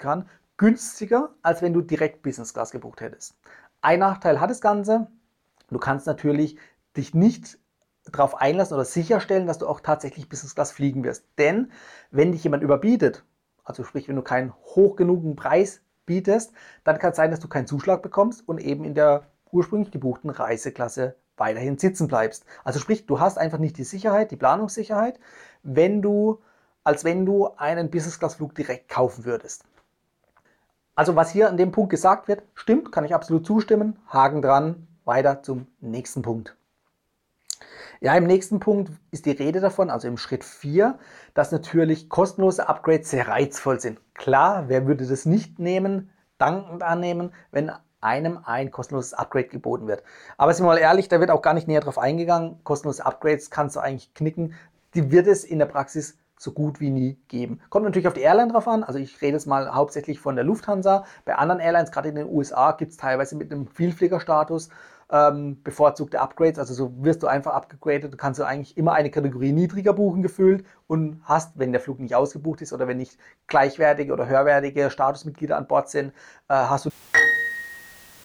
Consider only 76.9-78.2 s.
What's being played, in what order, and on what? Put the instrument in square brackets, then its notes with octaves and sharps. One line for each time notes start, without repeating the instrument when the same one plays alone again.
[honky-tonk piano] A#6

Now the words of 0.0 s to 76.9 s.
kann. Günstiger, als wenn du direkt Business Class gebucht hättest. Ein Nachteil hat das Ganze. Du kannst natürlich dich nicht darauf einlassen oder sicherstellen, dass du auch tatsächlich Business Class fliegen wirst. Denn wenn dich jemand überbietet, also sprich, wenn du keinen hoch genugen Preis bietest, dann kann es sein, dass du keinen Zuschlag bekommst und eben in der ursprünglich gebuchten Reiseklasse weiterhin sitzen bleibst. Also sprich, du hast einfach nicht die Sicherheit, die Planungssicherheit, wenn du, als wenn du einen Business-Class-Flug direkt kaufen würdest. Also was hier an dem Punkt gesagt wird, stimmt, kann ich absolut zustimmen. Haken dran, weiter zum nächsten Punkt. Ja, im nächsten Punkt ist die Rede davon, also im Schritt 4, dass natürlich kostenlose Upgrades sehr reizvoll sind. Klar, wer würde das nicht nehmen, dankend annehmen, wenn einem ein kostenloses Upgrade geboten wird. Aber sind wir mal ehrlich, da wird auch gar nicht näher drauf eingegangen. Kostenlose Upgrades kannst du eigentlich knicken. Die wird es in der Praxis so gut wie nie geben. Kommt natürlich auf die Airline drauf an. Also ich rede jetzt mal hauptsächlich von der Lufthansa. Bei anderen Airlines, gerade in den USA, gibt es teilweise mit einem Vielfliegerstatus ähm, bevorzugte Upgrades. Also so wirst du einfach abgegradet. Du kannst du eigentlich immer eine Kategorie niedriger buchen gefühlt und hast, wenn der Flug nicht ausgebucht ist oder wenn nicht gleichwertige oder höherwertige Statusmitglieder an Bord sind, äh, hast du